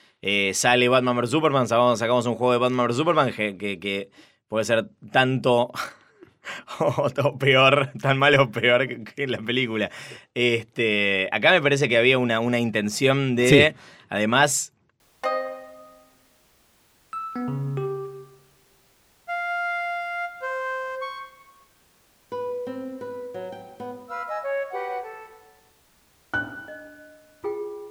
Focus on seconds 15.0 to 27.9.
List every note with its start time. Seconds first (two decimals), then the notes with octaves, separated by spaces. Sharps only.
15.23 C4 D#5
17.13 E6
17.36 B3
17.48 C#3
17.77 G4
19.28 F5
20.42 C5
21.01 C#6
22.32 B4
22.67 C4
23.01 B4
23.34 F#3
23.52 G5
23.80 B3
24.09 B4 F5 E6 F6
24.28 D#5 G#5 E6
24.43 C#5
24.71 F#4 G4 B4 F#5
25.01 A4
26.34 D4 F#6
26.68 D#5
27.44 F4 G#4 G5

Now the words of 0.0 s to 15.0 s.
Eh, sale Batman vs. Superman, sacamos, sacamos un juego de Batman vs. Superman que, que- que puede ser tanto o, o peor, tan malo o peor que, que en la película. Este, acá me parece que había una, una intención de, Sí. además,